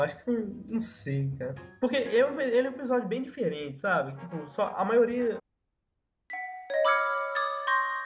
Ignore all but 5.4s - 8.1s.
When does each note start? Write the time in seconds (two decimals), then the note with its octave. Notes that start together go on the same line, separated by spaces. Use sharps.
6.30 F#5 B6
6.70 C#5 D#5
6.85 B5 D6 E6 F6 G#6 C#7
7.35 D6 D#6 G#6 A6
7.67 C6 C#6 G6 A#6